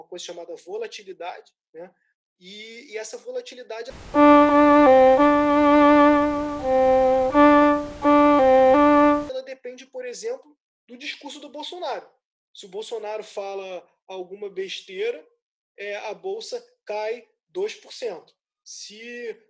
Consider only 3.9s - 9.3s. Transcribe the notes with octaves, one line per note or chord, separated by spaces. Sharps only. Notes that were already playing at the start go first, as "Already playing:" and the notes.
D4
D4
C4
D4
C4
D4
D4
C4
D4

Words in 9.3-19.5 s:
ela depende, por exemplo, do discurso do Bolsonaro. Se o Bolsonaro fala alguma besteira, é, a bolsa cai 2%. Se